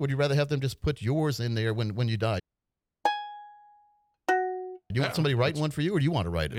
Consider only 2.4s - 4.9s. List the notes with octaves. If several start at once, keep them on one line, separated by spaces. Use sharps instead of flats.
G#5
F#4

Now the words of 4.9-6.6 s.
Do you want somebody writing one for you, or do you want to write it?